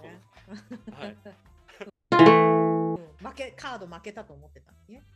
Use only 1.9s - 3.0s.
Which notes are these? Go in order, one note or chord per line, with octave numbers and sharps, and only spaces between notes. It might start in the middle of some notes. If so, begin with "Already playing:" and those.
F4
E3
A3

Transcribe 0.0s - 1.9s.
ね。はい。う。